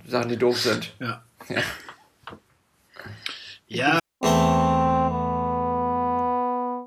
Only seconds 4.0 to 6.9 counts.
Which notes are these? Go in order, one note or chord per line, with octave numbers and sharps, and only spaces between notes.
E2 A3 C4 G5
B3